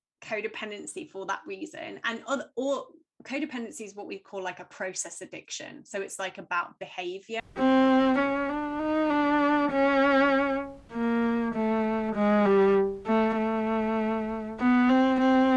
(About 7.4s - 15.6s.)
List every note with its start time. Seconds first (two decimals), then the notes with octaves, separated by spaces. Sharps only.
7.58 C4
8.19 C#4
8.49 D4
8.80 D#4
9.10 D4
9.72 C#4
10.93 A#3
11.55 A3
12.16 G#3
12.46 G3
13.07 A3
13.38 A3
14.60 B3
14.90 C4
15.20 C4